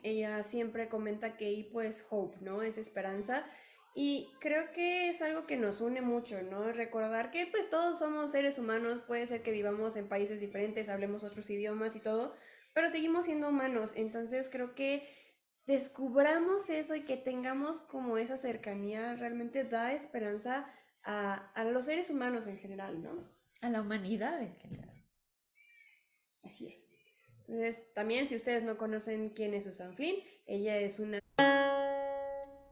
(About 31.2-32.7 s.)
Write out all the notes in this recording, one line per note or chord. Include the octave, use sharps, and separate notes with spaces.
C#4